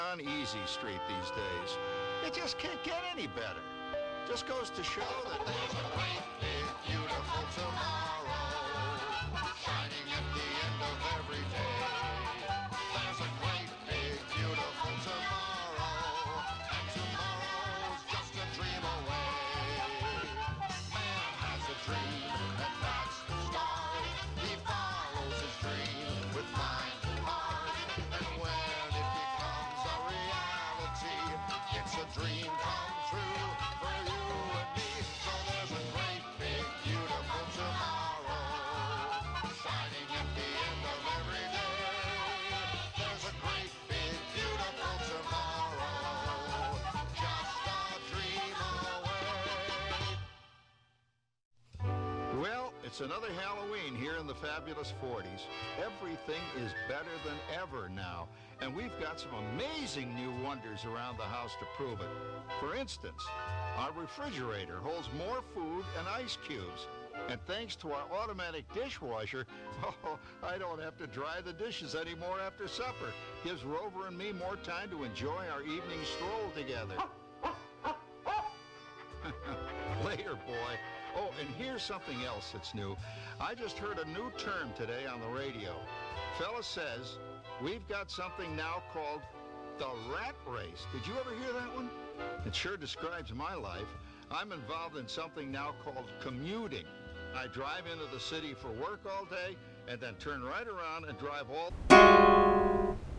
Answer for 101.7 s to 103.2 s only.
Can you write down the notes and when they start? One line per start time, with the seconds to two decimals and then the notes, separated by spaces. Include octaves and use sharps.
101.90 G3 G#3 F4 F#4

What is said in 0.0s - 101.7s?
on easy street these days. It just can't get any better. Just goes to show that it's another Halloween here in the fabulous 40s. Everything is better than ever now, and we've got some amazing new wonders around the house to prove it. For instance, our refrigerator holds more food and ice cubes. And thanks to our automatic dishwasher, oh, I don't have to dry the dishes anymore after supper. Gives Rover and me more time to enjoy our evening stroll together. Later, boy. Oh, and here's something else that's new. I just heard a new term today on the radio. Fella says we've got something now called the rat race. Did you ever hear that one? It sure describes my life. I'm involved in something now called commuting. I drive into the city for work all day and then turn right around and drive all